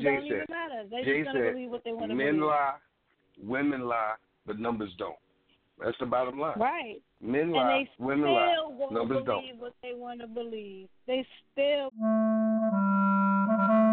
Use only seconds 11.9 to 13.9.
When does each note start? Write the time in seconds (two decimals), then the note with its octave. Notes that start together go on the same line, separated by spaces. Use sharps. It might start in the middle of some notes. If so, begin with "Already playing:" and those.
11.94 A3
12.60 A3
12.71 G3
13.47 A3
13.57 G3
13.68 A3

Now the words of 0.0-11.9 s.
Jay don't even matter. They Jay just gonna said, believe what they want to believe. Men lie, women lie, but numbers don't. That's the bottom line. Right. Men And lie, they women still lie, gonna numbers believe don't. what they want to believe. They still